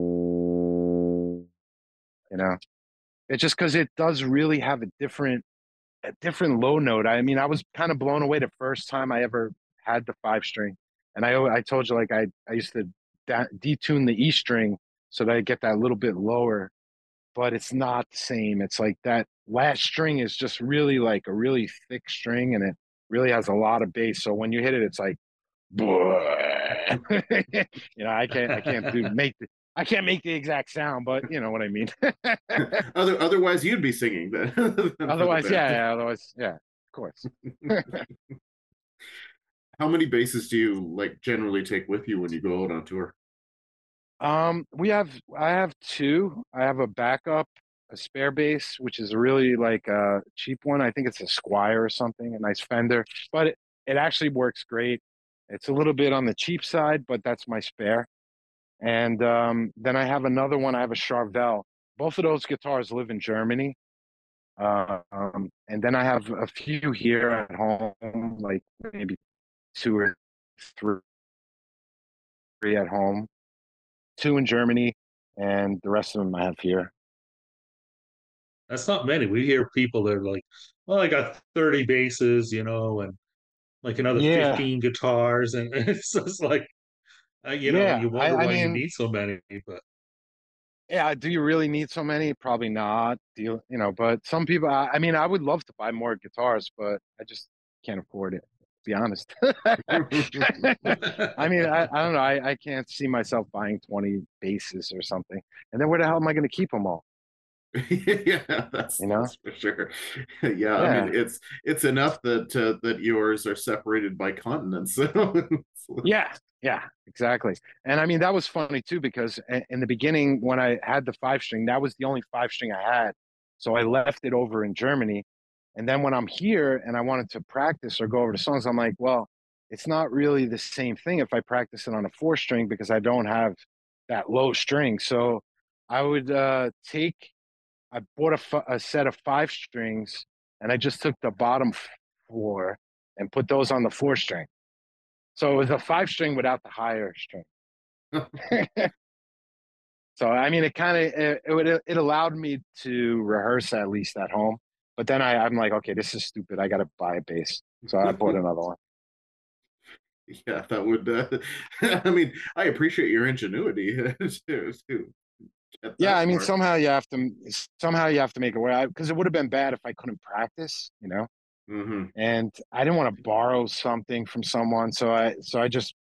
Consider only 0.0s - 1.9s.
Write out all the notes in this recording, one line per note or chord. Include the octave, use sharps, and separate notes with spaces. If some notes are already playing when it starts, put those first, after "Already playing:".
Already playing: F2